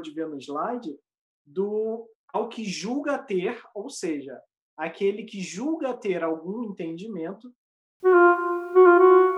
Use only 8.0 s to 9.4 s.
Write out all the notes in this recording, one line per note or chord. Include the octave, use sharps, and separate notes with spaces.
F#4
F4
F#4
F4
F#4